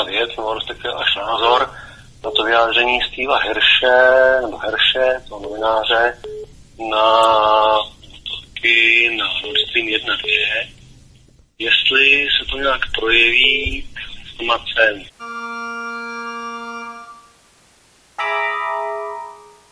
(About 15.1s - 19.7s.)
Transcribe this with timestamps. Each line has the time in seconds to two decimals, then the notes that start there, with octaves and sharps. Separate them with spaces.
15.20 A#3 D6 F6
18.18 G#4 E5 A#5 B5 D6 D#6